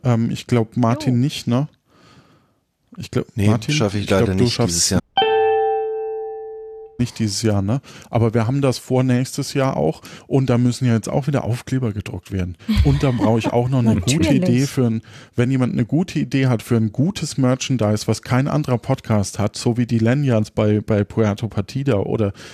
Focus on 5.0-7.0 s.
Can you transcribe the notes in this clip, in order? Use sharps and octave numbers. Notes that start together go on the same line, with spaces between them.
A4 G5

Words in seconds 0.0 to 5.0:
Ähm, ich glaube Martin jo. nicht, ne? Ich glaube, nee, Martin, schaffe ich, ich leider glaub, du nicht schaffst dieses Jahr.